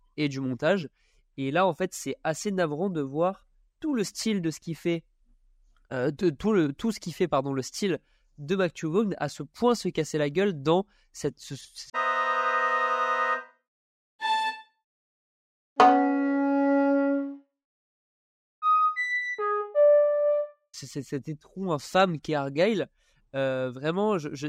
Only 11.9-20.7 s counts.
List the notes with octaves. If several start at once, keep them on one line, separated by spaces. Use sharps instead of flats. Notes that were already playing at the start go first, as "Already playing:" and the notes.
B3 B4 C5 D#5 E5 A#5
A5
B3 C#4
D#6
B6
G#4
D5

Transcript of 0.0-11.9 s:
et du montage. Et là, en fait, c'est assez navrant de voir tout le style de ce qu'il fait, euh, de, tout, le, tout ce qui fait, pardon, le style de Matthew Vaughn à ce point se casser la gueule dans cet